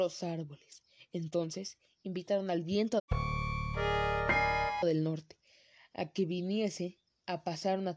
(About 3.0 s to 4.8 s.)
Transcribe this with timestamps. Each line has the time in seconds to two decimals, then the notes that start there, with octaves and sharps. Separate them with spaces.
3.11 D1 C#6 D6
3.76 G#4 A#4 D5 D#5
4.29 G#5 B5 C7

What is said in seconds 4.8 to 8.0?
del norte a que viniese a pasar una